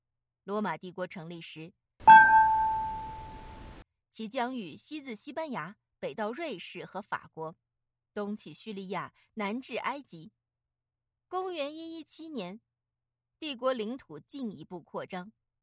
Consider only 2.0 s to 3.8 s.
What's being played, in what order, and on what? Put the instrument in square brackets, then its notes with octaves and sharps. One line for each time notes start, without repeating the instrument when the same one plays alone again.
[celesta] A5 G6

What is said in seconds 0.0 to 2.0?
罗马帝国成立时，